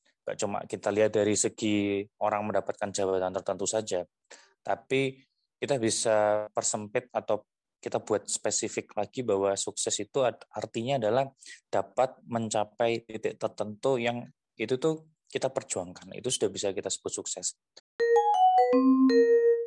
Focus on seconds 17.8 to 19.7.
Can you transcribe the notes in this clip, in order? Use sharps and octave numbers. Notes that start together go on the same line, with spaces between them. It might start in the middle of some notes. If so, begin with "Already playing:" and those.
A#4
G#5
F#5
B4
C4
A#4